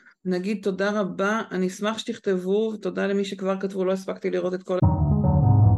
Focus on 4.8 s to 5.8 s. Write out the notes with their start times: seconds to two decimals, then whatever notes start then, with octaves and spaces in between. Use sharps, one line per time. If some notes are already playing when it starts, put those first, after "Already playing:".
4.82 E2 G2 D#3 F#3
4.98 D2
5.11 G#3
5.24 F#1 D#2 D3 F#3
5.40 C2 G#2 C3
5.61 F2 G#2 C#3 E3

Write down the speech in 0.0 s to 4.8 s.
נגיד תודה רבה, אני אשמח שתכתבו, תודה למי שכבר כתבו, לא הספקתי לראות את כל